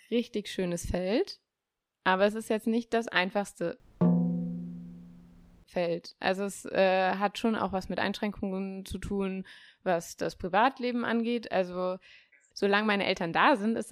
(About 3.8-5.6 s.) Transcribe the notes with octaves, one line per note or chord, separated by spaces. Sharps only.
F3 B3